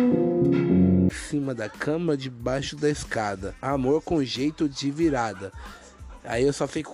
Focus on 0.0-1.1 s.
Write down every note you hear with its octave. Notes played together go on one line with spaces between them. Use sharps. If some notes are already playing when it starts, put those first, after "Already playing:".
Already playing: B3
F3
C#3
F#2